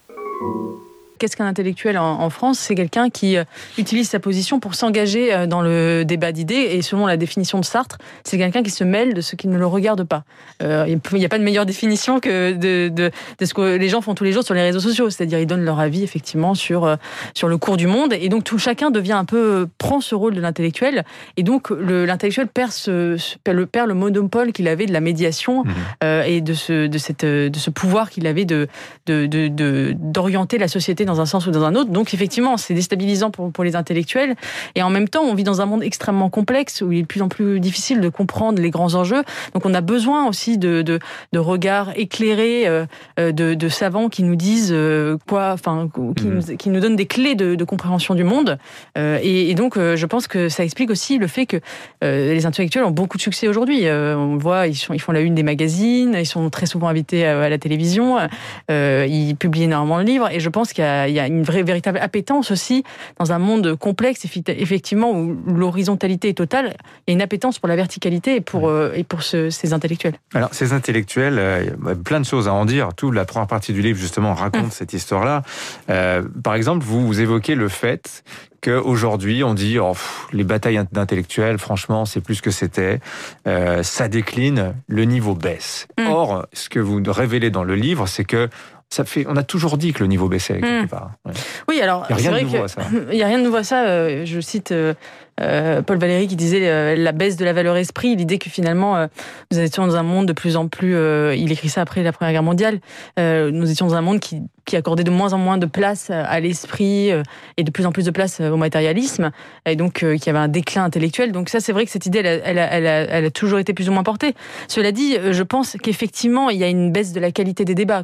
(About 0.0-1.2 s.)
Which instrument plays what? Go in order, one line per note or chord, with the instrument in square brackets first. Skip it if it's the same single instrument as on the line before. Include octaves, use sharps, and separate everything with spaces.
[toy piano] A4
G#4
G4
F#4
[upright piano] A2 F#3 A#3 [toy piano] F4